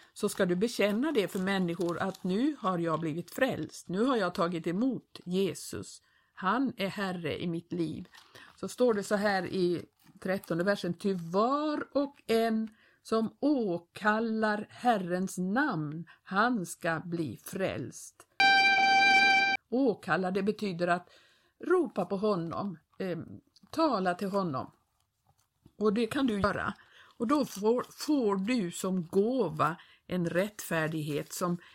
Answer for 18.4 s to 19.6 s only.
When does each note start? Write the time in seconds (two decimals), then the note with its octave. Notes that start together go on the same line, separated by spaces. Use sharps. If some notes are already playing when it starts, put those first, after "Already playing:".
Already playing: G5
18.82 G5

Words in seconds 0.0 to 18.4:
så ska du bekänna det för människor att nu har jag blivit frälst, nu har jag tagit emot Jesus. Han är Herre i mitt liv. Så står det så här i trettonde versen, ty var och en som åkallar Herrens namn, han ska bli frälst.